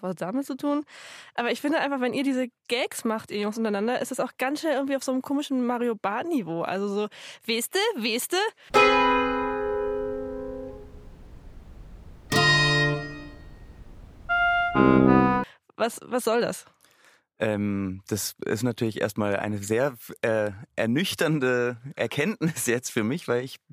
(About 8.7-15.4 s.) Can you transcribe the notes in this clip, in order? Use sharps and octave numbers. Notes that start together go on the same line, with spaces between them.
C4 G#4 B4
D3 F4 D#5
F5
C2 G#3
B3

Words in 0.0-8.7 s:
was damit zu tun. Aber ich finde einfach, wenn ihr diese Gags macht, ihr Jungs untereinander, ist das auch ganz schnell irgendwie auf so einem komischen Mario Bart-Niveau. Also so, weißt du,